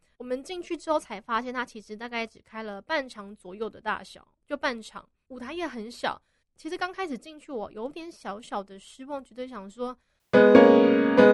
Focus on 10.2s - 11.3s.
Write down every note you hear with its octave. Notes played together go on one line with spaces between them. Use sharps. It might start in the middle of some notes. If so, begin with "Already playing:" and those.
G#3 B3
A#3 C#4
G#3 B3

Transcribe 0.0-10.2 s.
我们进去之后才发现，它其实大概只开了半场左右的大小，就半场，舞台也很小。其实刚开始进去，我有点小小的失望，觉得想说